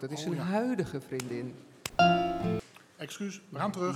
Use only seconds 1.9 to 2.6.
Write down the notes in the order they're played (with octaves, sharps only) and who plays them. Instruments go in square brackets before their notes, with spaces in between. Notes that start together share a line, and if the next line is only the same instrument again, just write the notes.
[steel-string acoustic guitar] F3 C#4 E4 [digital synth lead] F5
[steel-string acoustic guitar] A2 F3 A3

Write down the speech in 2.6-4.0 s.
Excuus, we gaan Die terug.